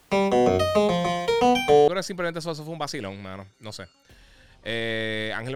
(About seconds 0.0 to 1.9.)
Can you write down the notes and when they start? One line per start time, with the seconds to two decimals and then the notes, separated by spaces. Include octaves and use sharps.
0.12 G3
0.32 B2
0.47 F#2
0.60 D#5
0.75 G#3
0.89 F3
1.05 F3
1.28 A#4
1.41 B3
1.55 G5
1.68 D3